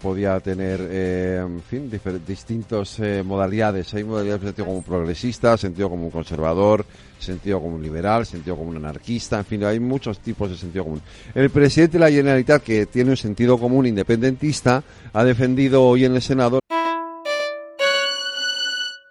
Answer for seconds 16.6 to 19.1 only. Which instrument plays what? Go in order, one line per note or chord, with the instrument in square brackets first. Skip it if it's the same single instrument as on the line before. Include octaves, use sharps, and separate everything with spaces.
[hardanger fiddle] E4
D5
[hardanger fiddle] C#5 [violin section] F#6
[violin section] F#6